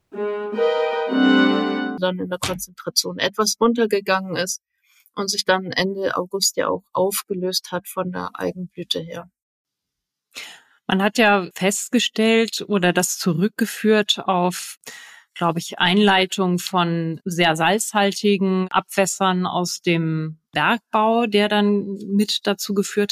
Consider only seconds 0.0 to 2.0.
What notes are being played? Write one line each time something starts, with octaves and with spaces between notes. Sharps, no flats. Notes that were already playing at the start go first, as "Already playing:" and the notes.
G#3
A#4 B4 D#5 G5
G3 A3 C4 D4 G4 F#5